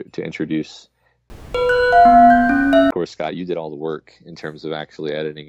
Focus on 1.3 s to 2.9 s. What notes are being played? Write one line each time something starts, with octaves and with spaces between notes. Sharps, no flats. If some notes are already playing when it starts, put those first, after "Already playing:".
B4
F#6
F5
B3
G6
C#4
E5